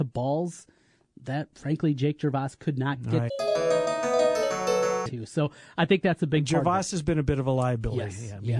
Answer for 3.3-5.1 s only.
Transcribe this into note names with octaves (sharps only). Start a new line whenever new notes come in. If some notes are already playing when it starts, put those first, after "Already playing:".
Already playing: C#5
G#4 E5
D#5
E3 E5
D#4 D#5
D#4 E5
B3
E5
D#4 D#5
A4
C#5
F#3
A4 B4
F#3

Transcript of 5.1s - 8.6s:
to. So I think that's a big part of it. Gervase has been a bit of a liability. Yes, Yeah, I mean, yeah.